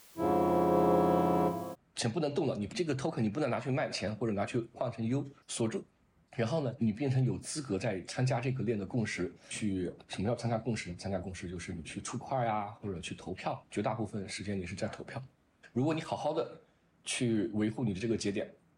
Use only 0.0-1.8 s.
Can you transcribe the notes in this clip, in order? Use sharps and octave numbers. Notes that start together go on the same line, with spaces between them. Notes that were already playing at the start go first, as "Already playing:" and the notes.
F2 G#2 C#3 F3 E4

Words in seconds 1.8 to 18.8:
钱不能动了，你这个 token 你不能拿去卖钱或者拿去换成 U 锁住。然后呢，你变成有资格在参加这个链的共识，去什么叫参加共识？参加共识就是你去出块呀，或者去投票，绝大部分时间你是在投票。如果你好好的去维护你的这个节点，